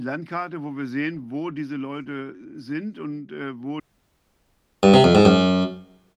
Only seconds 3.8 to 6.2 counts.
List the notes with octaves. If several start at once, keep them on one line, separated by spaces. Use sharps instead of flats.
G2
C3
F2
G#2
F#2